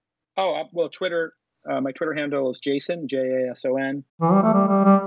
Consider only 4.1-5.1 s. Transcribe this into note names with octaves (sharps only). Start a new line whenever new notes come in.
E3
G3
A3
G3
G3
G3